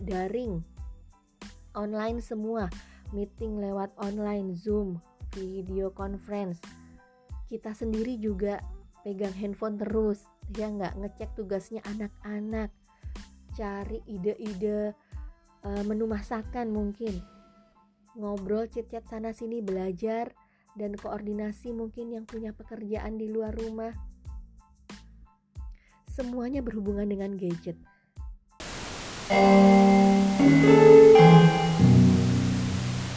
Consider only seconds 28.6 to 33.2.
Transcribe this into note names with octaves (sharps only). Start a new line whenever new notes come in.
G3 A#3 C4
D#2 C#4
G#4 A4
E3 G#4 C5 G5
F#2 B2